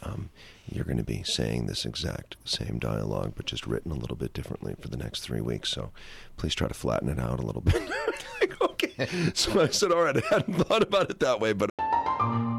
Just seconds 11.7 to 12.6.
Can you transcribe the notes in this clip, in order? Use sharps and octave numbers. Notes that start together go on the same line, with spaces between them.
A5
A#5
C6
A#2 D6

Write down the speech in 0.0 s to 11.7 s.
um, you're going to be saying this exact same dialogue, but just written a little bit differently for the next three weeks. So please try to flatten it out a little bit. I okay. So I said, all right, I hadn't thought about it that way, but